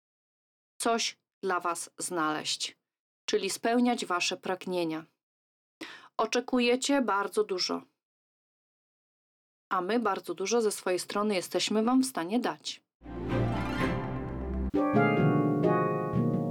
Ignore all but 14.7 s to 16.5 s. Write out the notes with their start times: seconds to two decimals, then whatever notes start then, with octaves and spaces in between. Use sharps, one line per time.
14.74 D4 G4 C5 C#5
14.93 B2 D#3 G#3 A3 G#4 F5
15.17 B2 D3 D#3 F3 B3 F#4
15.63 F3 F4 F#4 G#4 D#5
16.13 B2 D#3 F#3 A#3
16.34 F#3